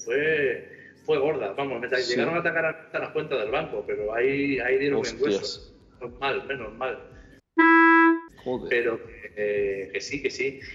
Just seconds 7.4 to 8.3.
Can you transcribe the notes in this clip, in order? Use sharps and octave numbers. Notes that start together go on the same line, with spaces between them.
E4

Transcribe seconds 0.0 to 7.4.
Fue, fue gorda, vamos, me llegaron a atacar hasta las cuentas del banco, pero ahí, ahí dieron un hueso. Mal, menos mal.